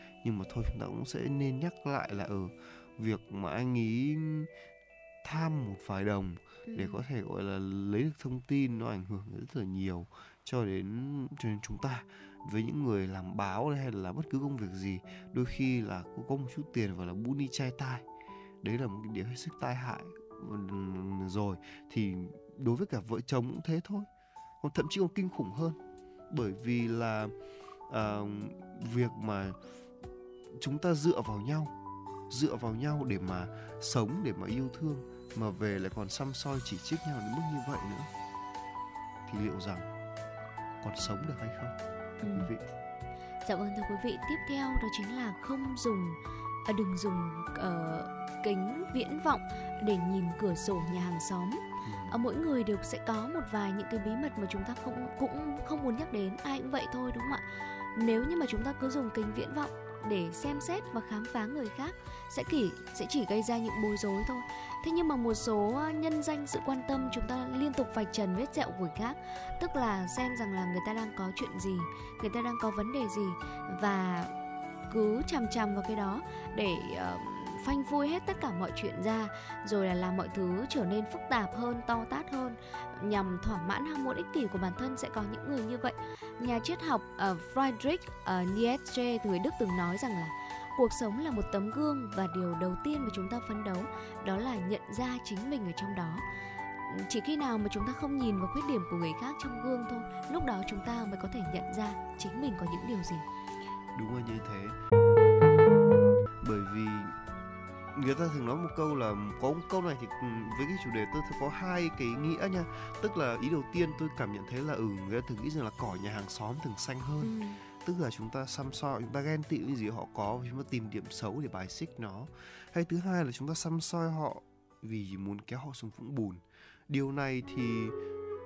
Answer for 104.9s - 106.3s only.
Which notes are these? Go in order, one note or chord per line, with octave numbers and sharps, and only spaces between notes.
G#2 A#4
G#2 A4
D#3 A4
A4
G#3 A#4
G#2 B4